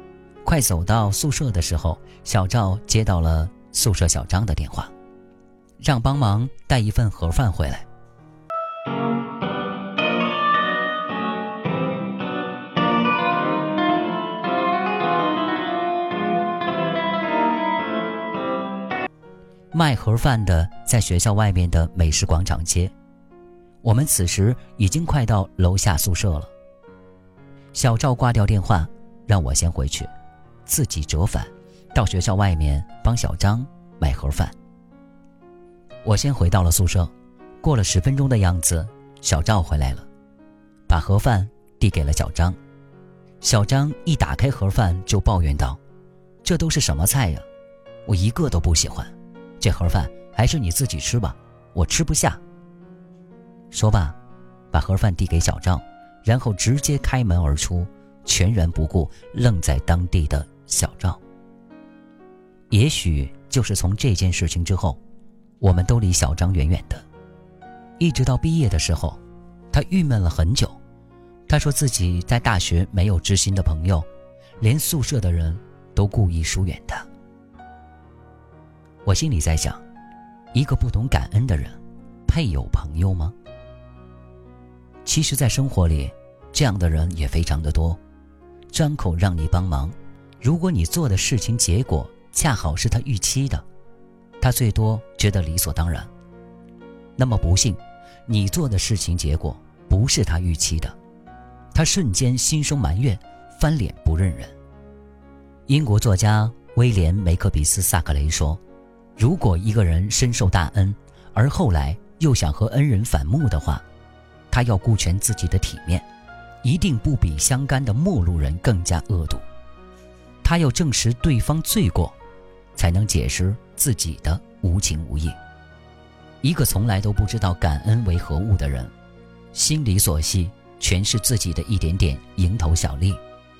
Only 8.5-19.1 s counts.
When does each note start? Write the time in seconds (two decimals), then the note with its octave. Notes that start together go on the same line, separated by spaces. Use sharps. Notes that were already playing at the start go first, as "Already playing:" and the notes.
Already playing: E5
8.86 C#3 F#3 A#3 C#4
9.42 G3 B3 D4
9.98 F3 A#3 D4 D#5
10.20 C#5
10.25 D5
10.54 F#3 B3 D4 D#5
11.09 F#3 A3 C#4
11.65 E3 G3 C4
12.20 F#3 B3 D4
12.77 F3 A#3 D4 D5
12.91 D5
13.05 B4
13.19 F4
13.32 D#3 G3 C4 D#4
13.78 F4
13.89 F3 A3 D4 E4
14.44 G3 C4 F4
14.58 F4
14.73 F#4
14.86 G#4
15.00 E3 G3 B3 D4 F4
15.19 D#4
15.37 E4
15.48 F#4
15.56 F#3 B3 D4 F4
16.11 F3 G#3 B3 D4 F4
16.61 F4
16.67 E3 G3 C4 E4
16.96 E4
17.14 E4
17.23 G3 A#3 D4 D#4
17.51 E4
17.79 F3 A3 C#4
18.34 G3 C4
18.91 B3 D4 F#4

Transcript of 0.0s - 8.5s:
快走到宿舍的时候，小赵接到了宿舍小张的电话，让帮忙带一份盒饭回来。